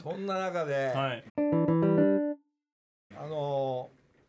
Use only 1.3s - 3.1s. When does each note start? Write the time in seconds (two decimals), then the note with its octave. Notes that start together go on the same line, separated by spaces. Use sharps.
1.38 D4
1.52 E3
1.68 E3
1.82 G3
1.98 D4